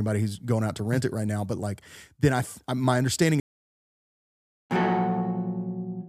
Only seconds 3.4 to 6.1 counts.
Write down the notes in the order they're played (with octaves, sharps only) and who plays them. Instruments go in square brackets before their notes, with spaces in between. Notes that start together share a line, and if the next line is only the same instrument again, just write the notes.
[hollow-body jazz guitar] A#2 F3 F#3 F#4 A4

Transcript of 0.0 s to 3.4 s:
anybody who's going out to rent it right now, but like then I th- my understanding